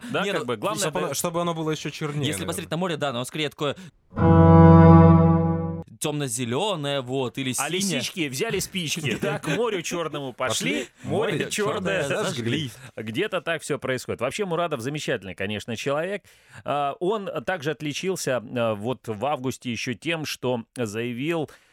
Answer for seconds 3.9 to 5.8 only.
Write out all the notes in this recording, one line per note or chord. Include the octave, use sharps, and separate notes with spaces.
F#2 E3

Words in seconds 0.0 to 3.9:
Да, как ну, бы главное. Чтобы, оно, чтобы оно было еще чернее. Если посмотреть на море, да, оно скорее такое